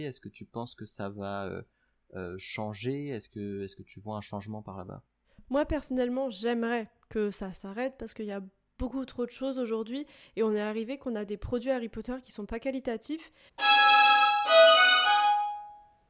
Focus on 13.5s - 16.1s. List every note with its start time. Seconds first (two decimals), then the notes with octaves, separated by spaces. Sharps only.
13.62 G#5 E6 G#6
14.47 E5 D#6 F#6
14.77 F#5
15.05 G#5